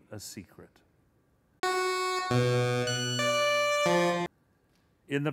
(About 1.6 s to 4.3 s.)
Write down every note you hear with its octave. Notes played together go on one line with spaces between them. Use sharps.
F#4
B2
F#6
D5
F3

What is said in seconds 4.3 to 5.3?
In the